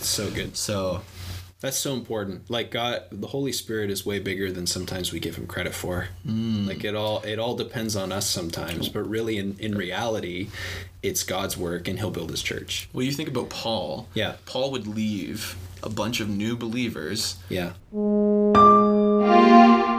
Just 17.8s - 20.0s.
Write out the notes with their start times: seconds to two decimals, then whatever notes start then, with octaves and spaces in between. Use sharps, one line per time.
17.95 G#3
18.55 D6
19.23 A#3 F4 G4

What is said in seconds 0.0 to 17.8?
it's so good So That's so important. Like God, the Holy Spirit is way bigger than sometimes we give him credit for. Mm. Like it all, it all depends on us sometimes, but really, in in reality, it's God's work, and He'll build His church. well, you think about Paul. Yeah. Paul would leave a bunch of new believers Yeah.